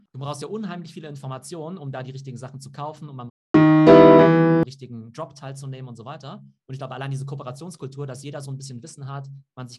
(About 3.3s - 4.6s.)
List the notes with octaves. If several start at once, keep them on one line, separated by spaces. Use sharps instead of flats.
D#3
G3 B3 E4
E3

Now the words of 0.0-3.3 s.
Du brauchst ja unheimlich viele Informationen, um da die richtigen Sachen zu kaufen, um am